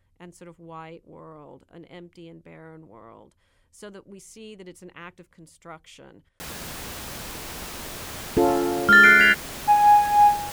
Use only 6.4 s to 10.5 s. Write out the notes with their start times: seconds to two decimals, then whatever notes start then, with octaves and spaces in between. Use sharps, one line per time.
8.37 C#4 F4 A4
8.89 G#3 F6 A6
9.03 F#6 C7 D7
9.19 G#6 B6 F7
9.67 G#5